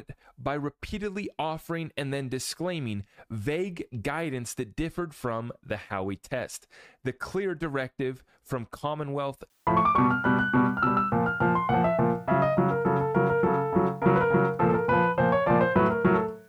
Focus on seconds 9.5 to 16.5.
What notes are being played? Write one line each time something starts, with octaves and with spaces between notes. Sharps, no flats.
A2 F3 B5
C#6
D6
B2 G3 C#6
F6
B2 G3 F#6
F#6
B2 G3
F6
B2 G3 E6
E6
A#2 F3
F6
A#2 F3 F6
C6
A#2 F3 F#5
E5
A#2 F3
C#3 F#3 E5
D#5
C#3 F#3
A#4
C#3 F#3 A4
A4
C#3 F#3 A#4
A#4
C#3 F#3 A4
C#3 F#3
C#3 F#3 A#4
B4
A#4
C#3 F#3
A#2 F3 A4
A4
A#4
A#2 F3 B4
A#2 F3 C5
C#5
A#2 F3 D5
C5
A2 F#3 B4
A#4
A2 F#3 A#4
A4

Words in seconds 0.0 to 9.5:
it by repeatedly offering and then disclaiming vague guidance that differed from the Howey test. The clear directive from Commonwealth